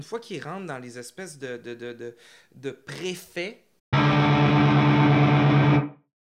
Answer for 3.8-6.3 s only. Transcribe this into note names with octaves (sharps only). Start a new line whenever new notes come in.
C#2 D3